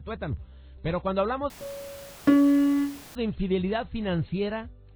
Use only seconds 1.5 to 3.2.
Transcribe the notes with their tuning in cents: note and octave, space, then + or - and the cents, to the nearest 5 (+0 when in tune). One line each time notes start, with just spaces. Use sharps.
C#5 +15
C#4 +35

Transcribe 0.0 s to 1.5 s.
tuétano. Pero cuando hablamos